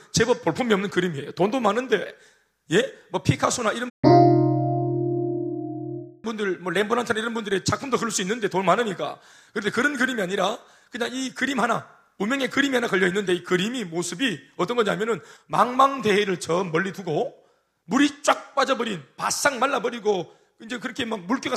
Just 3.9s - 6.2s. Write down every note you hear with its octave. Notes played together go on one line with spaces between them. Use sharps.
C3 D4 D#4 F4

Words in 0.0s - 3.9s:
제법 볼품이 없는 그림이에요. 돈도 많은데 예? 뭐 피카소나 이런